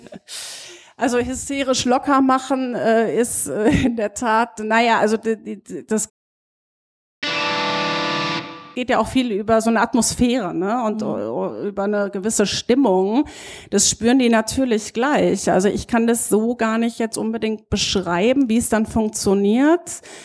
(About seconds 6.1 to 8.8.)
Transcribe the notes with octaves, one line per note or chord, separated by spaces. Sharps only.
E3 D4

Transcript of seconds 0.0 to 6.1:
Also hysterisch locker machen äh, ist äh, in der Tat, naja, also die, die, das